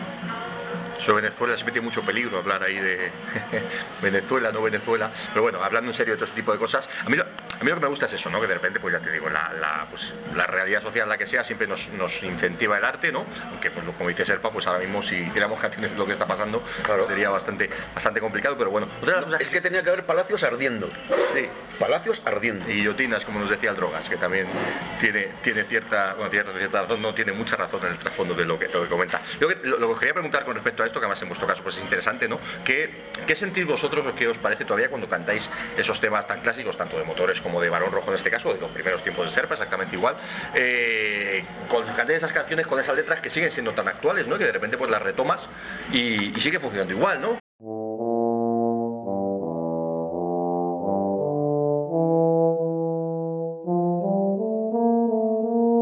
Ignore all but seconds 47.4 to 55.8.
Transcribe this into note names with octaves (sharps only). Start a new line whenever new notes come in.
A2
A#2
G2
E2
F2
G2
D3
E3
E3
F3
G3
A3
A#3
A3
A#3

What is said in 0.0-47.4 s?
Sobre Venezuela siempre tiene mucho peligro hablar ahí de Venezuela, no Venezuela. Pero bueno, hablando en serio de todo este tipo de cosas, a mí, lo- a mí lo que me gusta es eso, ¿no? Que de repente, pues ya te digo, la, la, pues, la realidad social, la que sea, siempre nos, nos incentiva el arte, ¿no? Aunque, pues, como dice Serpa, pues ahora mismo si hiciéramos canciones lo que está pasando, Claro. sería bastante, bastante complicado, pero bueno. Otra cosas Es que tenía que haber palacios ardiendo. sí, Palacios ardiendo. y guillotinas, como nos decía el Drogas, que también tiene, tiene cierta, bueno, tiene cierta razón, no tiene mucha razón en el trasfondo de lo que, lo que comenta. Lo que, lo, lo que quería preguntar con respecto a esto, que además en vuestro caso pues es interesante, ¿no? ¿Qué, qué sentís vosotros o qué os parece todavía cuando cantáis esos temas tan clásicos, tanto de motores como de Barón Rojo en este caso, de los primeros tiempos de Serpa, exactamente igual, eh, con esas canciones con esas letras que siguen siendo tan actuales, ¿no? Que de repente pues las retomas y, y sigue funcionando igual, ¿no?